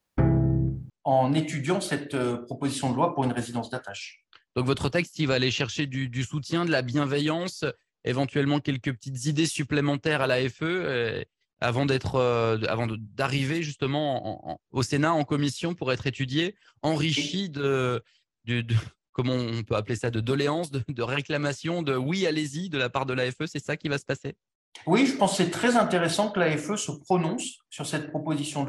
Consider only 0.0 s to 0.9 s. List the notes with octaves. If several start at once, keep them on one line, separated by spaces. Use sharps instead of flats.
C2 G#2 C3 E3